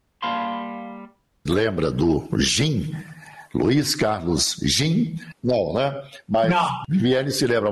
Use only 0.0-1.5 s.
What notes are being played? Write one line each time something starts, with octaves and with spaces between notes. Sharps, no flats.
G3 A#3 F5 A5 B5 C6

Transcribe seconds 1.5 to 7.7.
lembra do Jim Luiz Carlos Gin, não, né? Mas não. Viviane se lembra